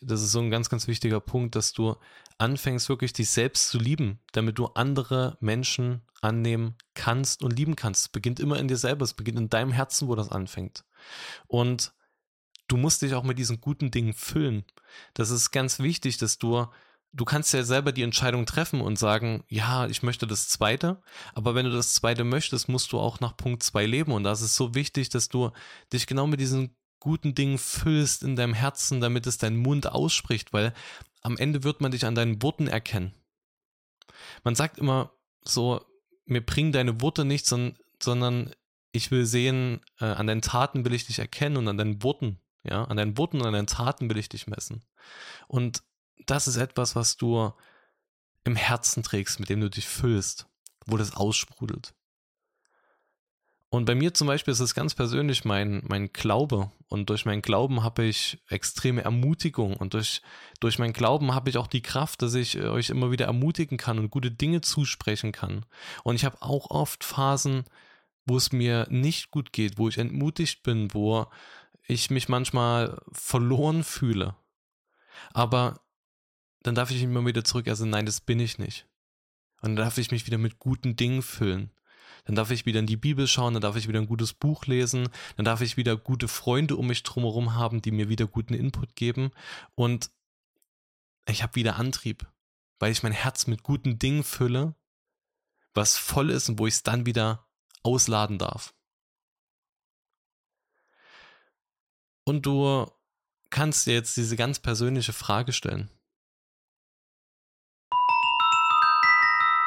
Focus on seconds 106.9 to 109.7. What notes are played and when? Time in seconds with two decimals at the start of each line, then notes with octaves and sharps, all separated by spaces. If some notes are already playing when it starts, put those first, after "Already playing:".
107.92 B5
108.09 A#5
108.23 F7
108.40 E6
108.52 E7
108.70 D#6
108.82 G6
109.03 B6
109.22 A#6
109.40 E6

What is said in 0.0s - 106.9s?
das ist so ein ganz, ganz wichtiger Punkt, dass du anfängst wirklich dich selbst zu lieben, damit du andere Menschen annehmen kannst und lieben kannst. Es beginnt immer in dir selber, es beginnt in deinem Herzen, wo das anfängt. Und du musst dich auch mit diesen guten Dingen füllen. Das ist ganz wichtig, dass du du kannst ja selber die Entscheidung treffen und sagen, ja, ich möchte das zweite, aber wenn du das zweite möchtest, musst du auch nach Punkt zwei leben und das ist so wichtig, dass du dich genau mit diesen guten Dingen füllst in deinem Herzen, damit es dein Mund ausspricht, weil am Ende wird man dich an deinen Worten erkennen. Man sagt immer so, mir bringen deine Worte nichts, sondern ich will sehen, äh, an deinen Taten will ich dich erkennen und an deinen Worten, ja, an deinen Worten und an deinen Taten will ich dich messen. Und das ist etwas, was du im Herzen trägst, mit dem du dich füllst, wo das aussprudelt. Und bei mir zum Beispiel ist es ganz persönlich mein, mein Glaube. Und durch meinen Glauben habe ich extreme Ermutigung. Und durch, durch meinen Glauben habe ich auch die Kraft, dass ich euch immer wieder ermutigen kann und gute Dinge zusprechen kann. Und ich habe auch oft Phasen, wo es mir nicht gut geht, wo ich entmutigt bin, wo ich mich manchmal verloren fühle. Aber dann darf ich immer wieder zurück, also nein, das bin ich nicht. Und dann darf ich mich wieder mit guten Dingen füllen. Dann darf ich wieder in die Bibel schauen, dann darf ich wieder ein gutes Buch lesen, dann darf ich wieder gute Freunde um mich drumherum haben, die mir wieder guten Input geben. Und ich habe wieder Antrieb, weil ich mein Herz mit guten Dingen fülle, was voll ist und wo ich es dann wieder ausladen darf. Und du kannst dir jetzt diese ganz persönliche Frage stellen.